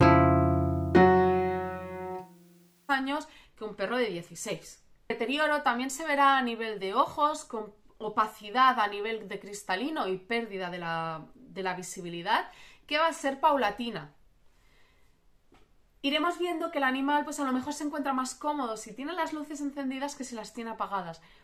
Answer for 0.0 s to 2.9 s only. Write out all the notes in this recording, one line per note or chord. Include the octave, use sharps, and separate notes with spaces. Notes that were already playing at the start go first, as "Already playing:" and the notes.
F2 C#3 F3 E4
F#3 F#4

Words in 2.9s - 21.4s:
años, que un perro de 16. El deterioro también se verá a nivel de ojos, con opacidad a nivel de cristalino y pérdida de la, de la visibilidad, que va a ser paulatina. Iremos viendo que el animal, pues a lo mejor se encuentra más cómodo si tiene las luces encendidas que si las tiene apagadas.